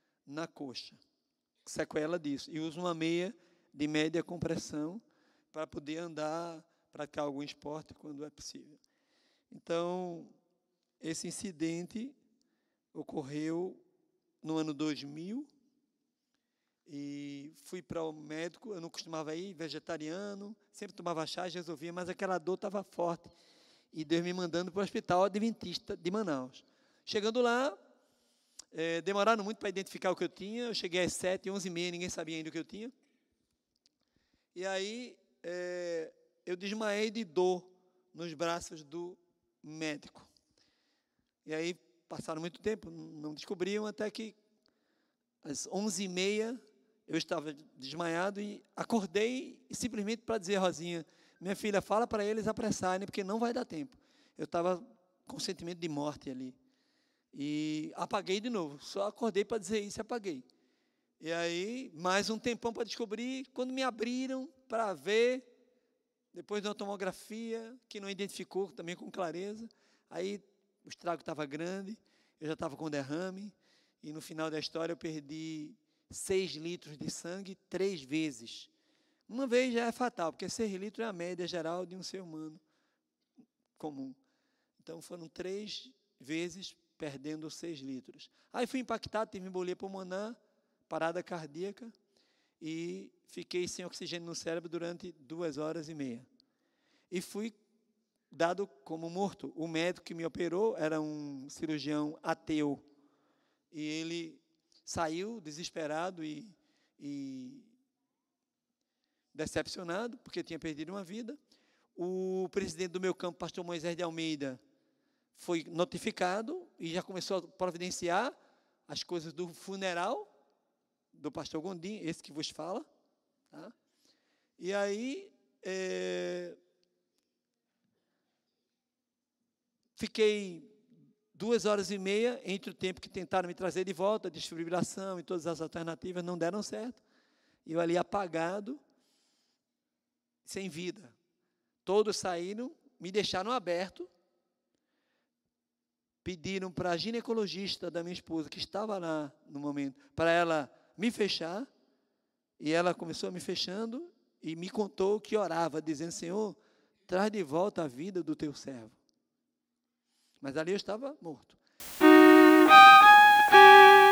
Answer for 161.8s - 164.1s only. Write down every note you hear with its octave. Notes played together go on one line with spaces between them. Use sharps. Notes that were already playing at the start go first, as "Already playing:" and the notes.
D#4 F#4
G5 D#6
G#5
G4 G#5